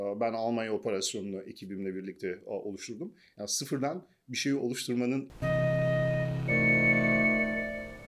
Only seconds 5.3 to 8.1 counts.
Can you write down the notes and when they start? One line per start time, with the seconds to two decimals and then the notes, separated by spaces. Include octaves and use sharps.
5.42 C3 E3 D#5
6.48 D#3 F3 A3 D5 C#7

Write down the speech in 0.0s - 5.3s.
Ben Almanya operasyonunu ekibimle birlikte oluşturdum. Yani sıfırdan bir şeyi oluşturmanın